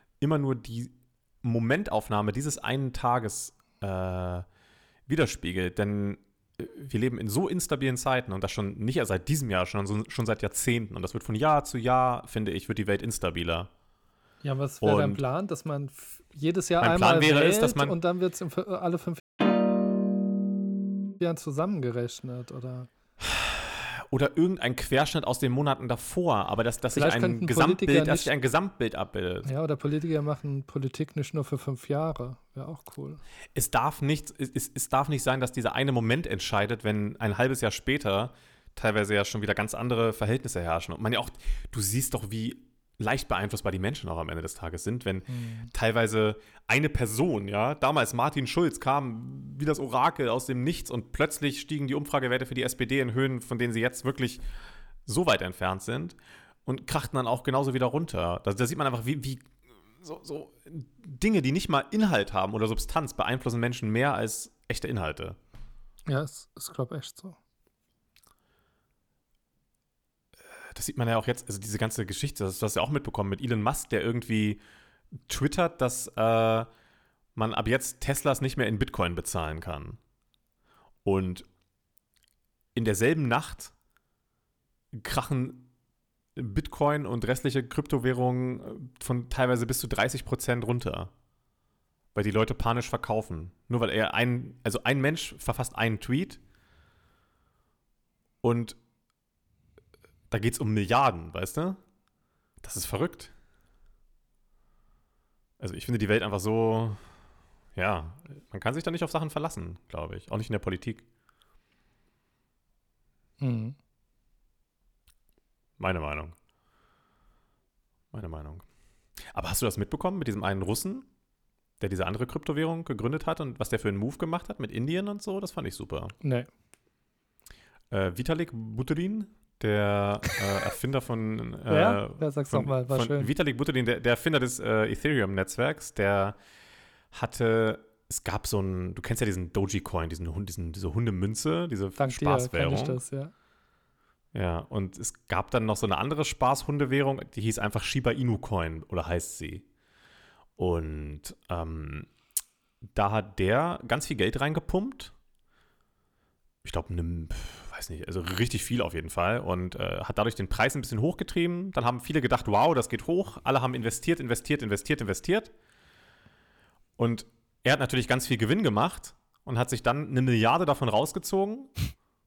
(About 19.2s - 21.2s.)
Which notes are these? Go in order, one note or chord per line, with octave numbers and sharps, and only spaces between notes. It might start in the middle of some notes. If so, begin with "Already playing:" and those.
G3 A#3 D#4 F4